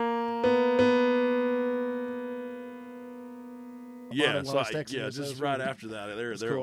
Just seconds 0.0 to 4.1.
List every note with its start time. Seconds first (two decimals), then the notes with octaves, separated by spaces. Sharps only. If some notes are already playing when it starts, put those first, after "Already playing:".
Already playing: A#3
0.44 B3
0.79 B3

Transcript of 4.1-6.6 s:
on Yeah, it while so I texting. yeah, just right really- after that, there, there cool.